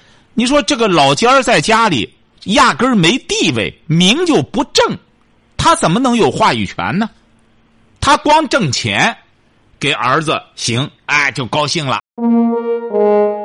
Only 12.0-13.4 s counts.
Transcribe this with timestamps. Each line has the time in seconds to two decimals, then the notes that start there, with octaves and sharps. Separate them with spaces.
12.18 A#3
12.52 A#4
12.91 G#3